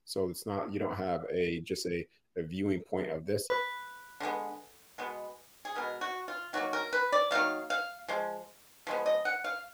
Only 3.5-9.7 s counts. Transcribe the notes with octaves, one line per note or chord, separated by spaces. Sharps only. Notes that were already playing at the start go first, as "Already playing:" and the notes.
Already playing: B4
D3 G#3 B3
B2 G#3 B3
G#4
B2 G#3 B3 A#4
F#4
F4
D#3 F#3 A#3 F#4
A#4
B4
D5
D#3 F#3 A#3 F5
F5
F3 G#3
F3 G#3 B3
D#5
F#5
F5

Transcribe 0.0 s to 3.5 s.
So it's not you don't have a just a, a viewing point of this.